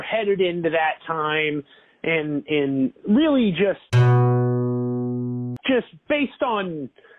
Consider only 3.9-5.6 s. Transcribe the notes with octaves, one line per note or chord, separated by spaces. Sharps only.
B2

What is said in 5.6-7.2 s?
just based on